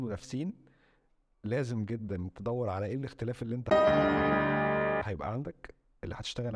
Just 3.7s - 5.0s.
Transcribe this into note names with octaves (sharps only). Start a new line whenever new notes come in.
G3 D#5
D2
D2
D2
G3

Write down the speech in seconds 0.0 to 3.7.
منافسين لازم جدا تدور على إيه الاختلاف اللي أنت